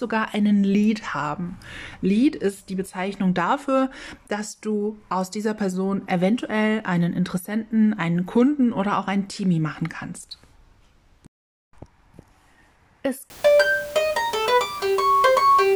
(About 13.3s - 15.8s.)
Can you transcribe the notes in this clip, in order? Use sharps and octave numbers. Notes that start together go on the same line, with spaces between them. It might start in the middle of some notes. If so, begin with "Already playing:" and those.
D5
G6
D#5
A#5
A4
B4
D6
G4
C#6
C5
C#6
G4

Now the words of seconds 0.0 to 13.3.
sogar einen Lead haben. Lead ist die Bezeichnung dafür, dass du aus dieser Person eventuell einen Interessenten, einen Kunden oder auch ein Teamie machen kannst. Es